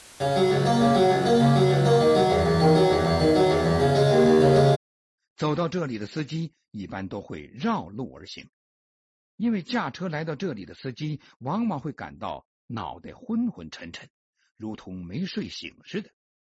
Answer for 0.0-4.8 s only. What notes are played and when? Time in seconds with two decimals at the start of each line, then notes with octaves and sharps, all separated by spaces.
0.20 C#3
0.36 F#3
0.50 C#2
0.66 A#3
0.81 C#3
0.95 F#3
1.10 C#2
1.25 A#3
1.40 C#3
1.56 F#3
1.70 C#2
1.85 A#3
2.00 D#3
2.15 F#3
2.30 E2
2.45 E2
2.60 D#3
2.75 F#3
2.90 E2
3.05 E2
3.20 D#3
3.35 F#3
3.50 E2
3.65 E2
3.80 C#3
3.95 G#3
4.10 D#2
4.25 D#2
4.40 C#3
4.55 G#3